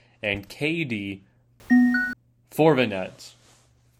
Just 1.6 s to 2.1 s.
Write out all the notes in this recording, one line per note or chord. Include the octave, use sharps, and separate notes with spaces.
B3 A#6
F#6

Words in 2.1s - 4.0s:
for the Nets.